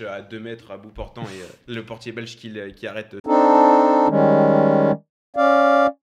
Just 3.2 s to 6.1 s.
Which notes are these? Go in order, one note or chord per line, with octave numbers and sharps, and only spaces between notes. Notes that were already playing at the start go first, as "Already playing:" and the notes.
C4 D4 D#4 A4
D#3 G3 G#3 C#4
C#4 D5 F5